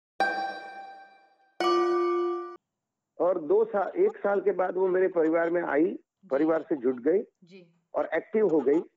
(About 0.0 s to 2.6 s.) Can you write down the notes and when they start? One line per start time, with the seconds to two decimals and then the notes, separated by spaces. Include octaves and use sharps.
0.20 G5
1.60 F4 F#5 D6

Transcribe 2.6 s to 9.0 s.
और दो साल एक साल के बाद वो मेरे परिवार में आई। परिवार से जुट गई जी। और एक्टिव हो गई।